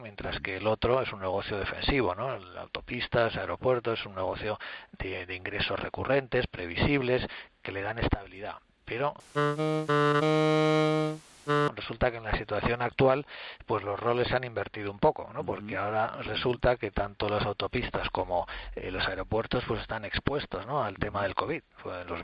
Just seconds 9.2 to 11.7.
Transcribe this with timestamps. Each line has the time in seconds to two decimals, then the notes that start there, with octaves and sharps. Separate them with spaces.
9.36 D3
9.58 D#3
9.89 D3
10.14 D3
10.22 D#3
11.49 D3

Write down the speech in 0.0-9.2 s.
mientras que el otro es un negocio defensivo, ¿no? Autopistas, aeropuertos es un negocio de ingresos recurrentes, previsibles, que le dan estabilidad pero